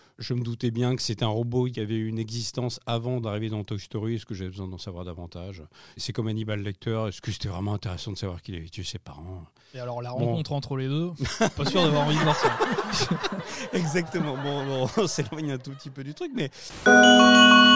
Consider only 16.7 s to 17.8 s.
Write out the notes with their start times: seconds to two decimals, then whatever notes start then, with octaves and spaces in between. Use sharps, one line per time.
16.86 G#3 B3 F#6
17.03 F#7
17.19 C#6
17.35 F#7
17.51 C#6